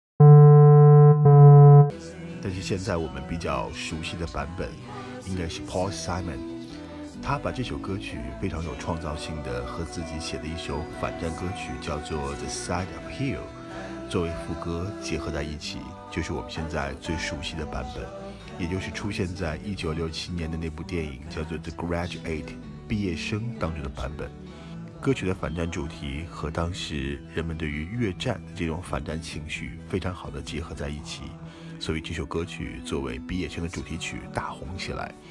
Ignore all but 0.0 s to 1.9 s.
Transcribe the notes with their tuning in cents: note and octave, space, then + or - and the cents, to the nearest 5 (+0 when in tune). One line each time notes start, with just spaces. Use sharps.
D3 +5
D3 -35